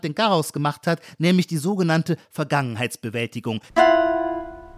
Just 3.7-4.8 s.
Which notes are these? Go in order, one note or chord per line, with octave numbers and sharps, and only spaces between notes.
E4 F4 F#5